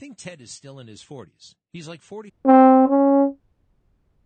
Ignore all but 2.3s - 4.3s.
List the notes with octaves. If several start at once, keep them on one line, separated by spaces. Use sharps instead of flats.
C4
C#4